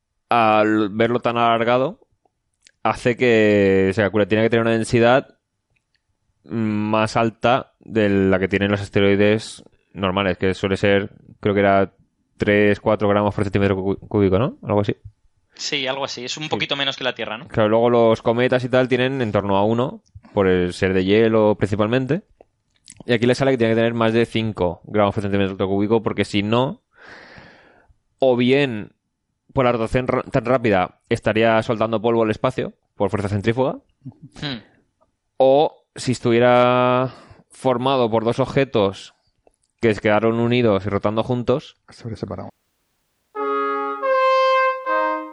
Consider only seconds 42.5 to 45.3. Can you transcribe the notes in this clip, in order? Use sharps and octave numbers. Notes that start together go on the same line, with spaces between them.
C#4 G#4
C5
D#4 C5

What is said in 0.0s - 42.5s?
al verlo tan alargado, hace que se calcula, tiene que tener una densidad más alta de la que tienen los asteroides normales, que suele ser, creo que era 3-4 gramos por centímetro cúbico, ¿no? Algo así. Sí, algo así. Es un poquito menos que la Tierra, ¿no? Claro, luego los cometas y tal tienen en torno a uno, por el ser de hielo principalmente. Y aquí le sale que tiene que tener más de 5 gramos por centímetro cúbico, porque si no, o bien por la rotación tan rápida estaría soltando polvo al espacio por fuerza centrífuga. Hmm. O si estuviera formado por dos objetos que se quedaron unidos y rotando juntos, Se habría separado.